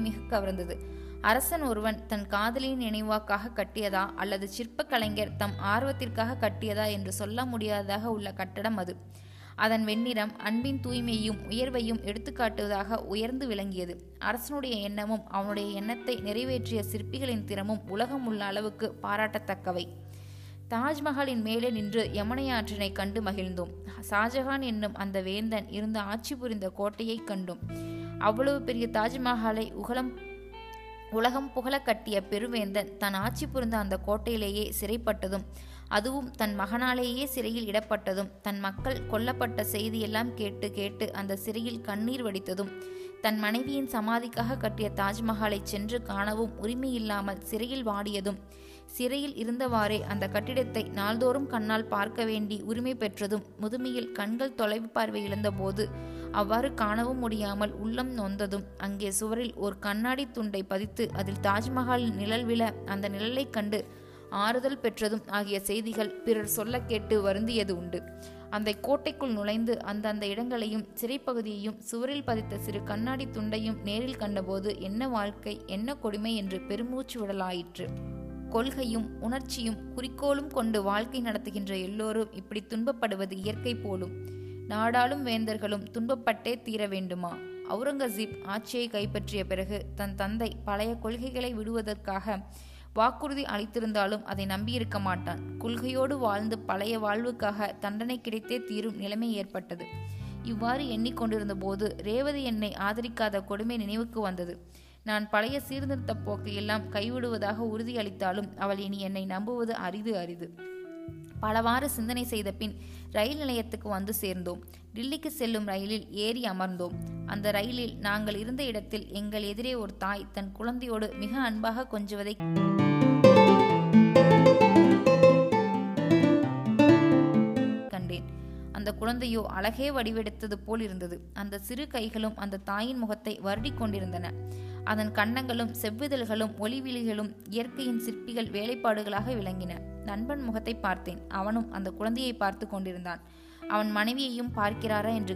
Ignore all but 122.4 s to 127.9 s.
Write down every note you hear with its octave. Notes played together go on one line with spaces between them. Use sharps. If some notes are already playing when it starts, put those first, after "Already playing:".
Already playing: E3
G3
D3
C4
G3 C5
A4
C4 G4
A4
E3
A3
E3 C5
A4
C4
C5
G3 A4
E4
C4
G4
E3 C5
C5
C4
G3 A4
C4
E3 D4
E4
C4 D4
C3
A3
D4
D3 E4
C4
A3
C4